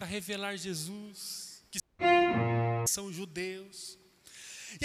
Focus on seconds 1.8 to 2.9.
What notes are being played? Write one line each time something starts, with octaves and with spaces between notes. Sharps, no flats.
F4
A#2